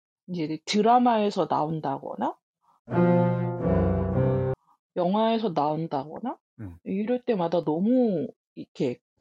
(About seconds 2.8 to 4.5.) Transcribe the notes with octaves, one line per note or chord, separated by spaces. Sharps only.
B2 F3
C2 F#2 C3 E3
G2 C3